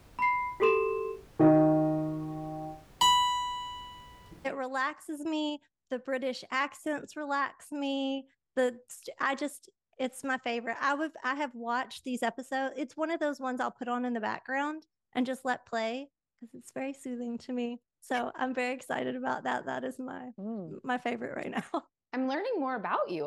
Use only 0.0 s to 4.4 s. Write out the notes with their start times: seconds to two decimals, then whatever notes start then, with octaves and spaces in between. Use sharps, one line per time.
0.19 B5 C7
0.60 F#4 G4 A4 C6 E7
1.39 D#3 F#4 D#5
3.01 B5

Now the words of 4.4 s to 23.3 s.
It relaxes me. The British accents relax me. The I just it's my favorite. I would I have watched these episodes. It's one of those ones I'll put on in the background and just let play because it's very soothing to me. So I'm very excited about that. That is my Mm. my favorite right now. I'm learning more about you.